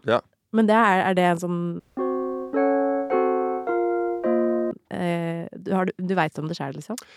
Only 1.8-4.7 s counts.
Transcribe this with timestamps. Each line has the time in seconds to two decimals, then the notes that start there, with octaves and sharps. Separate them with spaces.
1.97 C4 F#4 C5
2.53 C#4 A4 C#5 F#5
3.10 C4 F#4 A4 C5 F#5
3.67 F4 A#4 F5
4.24 A#3 F4 C5 D#5